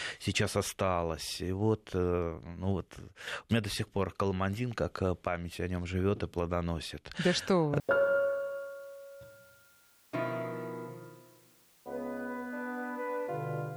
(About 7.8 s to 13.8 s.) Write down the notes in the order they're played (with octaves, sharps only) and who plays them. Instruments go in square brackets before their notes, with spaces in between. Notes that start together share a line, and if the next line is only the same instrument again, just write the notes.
[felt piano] C#5 F6
[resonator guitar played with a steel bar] B2 D#3 F3 E4
[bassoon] C#2 [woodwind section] B3 B4
[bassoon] D4
[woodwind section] B4
[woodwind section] G2 B2 D3 [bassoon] F4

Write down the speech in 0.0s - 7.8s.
сейчас осталось. И вот, э, ну вот, у меня до сих пор коломандин, как э, память о нем живет и плодоносит. Да что вы.